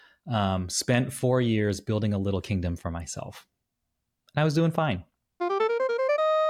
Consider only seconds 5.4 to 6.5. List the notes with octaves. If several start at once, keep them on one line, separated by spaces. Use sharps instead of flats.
F4
G4
A4
A#4
C5
A#4
C5
D5
D#5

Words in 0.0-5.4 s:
um, spent four years building a little kingdom for myself. And I was doing fine.